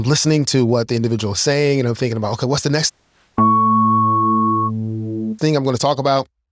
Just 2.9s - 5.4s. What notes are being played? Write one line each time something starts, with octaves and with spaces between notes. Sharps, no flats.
A2 C#6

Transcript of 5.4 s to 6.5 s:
thing I'm going to talk about?